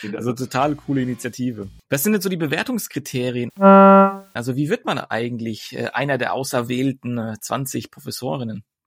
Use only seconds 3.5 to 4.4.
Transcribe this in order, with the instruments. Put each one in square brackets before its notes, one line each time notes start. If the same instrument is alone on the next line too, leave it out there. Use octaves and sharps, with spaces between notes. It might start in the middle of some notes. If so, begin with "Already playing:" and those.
[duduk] G3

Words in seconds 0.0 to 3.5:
Also total coole Initiative. Was sind denn so die Bewertungskriterien?